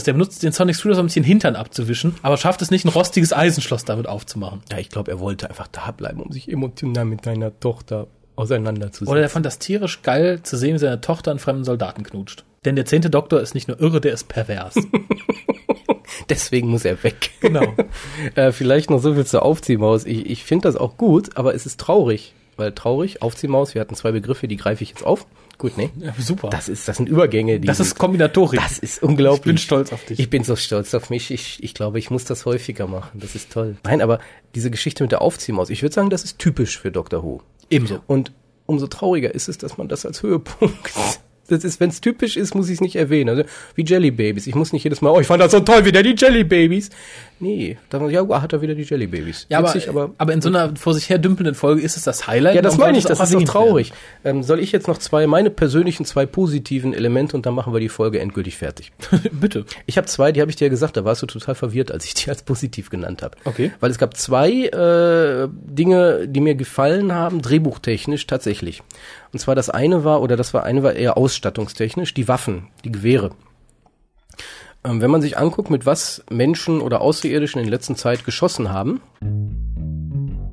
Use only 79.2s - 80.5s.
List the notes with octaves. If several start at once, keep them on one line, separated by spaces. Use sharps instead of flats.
G#2
A1
D#2
C#3
F#1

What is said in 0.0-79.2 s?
Der benutzt den Sonic Screwdriver, um sich den Hintern abzuwischen, aber schafft es nicht, ein rostiges Eisenschloss damit aufzumachen. Ja, ich glaube, er wollte einfach da bleiben, um sich emotional mit seiner Tochter auseinanderzusetzen. Oder er fand das tierisch geil zu sehen, wie seine Tochter einen fremden Soldaten knutscht. Denn der zehnte Doktor ist nicht nur irre, der ist pervers. Deswegen muss er weg. Genau. äh, vielleicht noch so viel zur Aufziehmaus. Ich, ich finde das auch gut, aber es ist traurig. Weil traurig, Aufziehmaus, wir hatten zwei Begriffe, die greife ich jetzt auf. Gut, ne? Ja, super. Das ist, das sind Übergänge, die das ist Kombinatorik. Das ist unglaublich. Ich bin stolz auf dich. Ich bin so stolz auf mich. Ich, ich glaube, ich muss das häufiger machen. Das ist toll. Nein, aber diese Geschichte mit der Aufziehmaus, ich würde sagen, das ist typisch für Dr. Who. Ebenso. Und umso trauriger ist es, dass man das als Höhepunkt das ist, wenn es typisch ist, muss ich es nicht erwähnen. Also wie Jelly Babies. Ich muss nicht jedes Mal, oh, ich fand das so toll, wieder die Jelly Babies. Nee, dann ja, hat er wieder die Jelly Babies. Ja, Witzig, aber, aber, aber in so einer vor sich her dümpelnden Folge ist es das Highlight. Ja, das meine ich, das ist doch traurig. Ähm, soll ich jetzt noch zwei, meine persönlichen zwei positiven Elemente und dann machen wir die Folge endgültig fertig. Bitte. Ich habe zwei, die habe ich dir gesagt, da warst du total verwirrt, als ich die als positiv genannt habe. Okay. Weil es gab zwei äh, Dinge, die mir gefallen haben, drehbuchtechnisch tatsächlich. Und zwar das eine war, oder das war eine war eher ausstattungstechnisch, die Waffen, die Gewehre. Ähm, wenn man sich anguckt, mit was Menschen oder Außerirdischen in letzter Zeit geschossen haben,